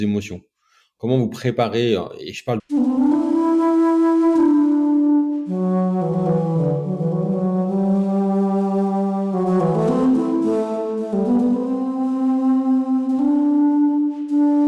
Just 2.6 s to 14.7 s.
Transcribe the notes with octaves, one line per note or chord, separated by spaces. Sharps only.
D4
B3
C4
D4
E4
D4
F#3
E3
F#3
E3
D3
F#3
E3
F#3
G3
F#3
G3
F#3
F#3
E3
A3
C4
E4
A3
A3
G3
B3
B3
C4
C4
D4
D4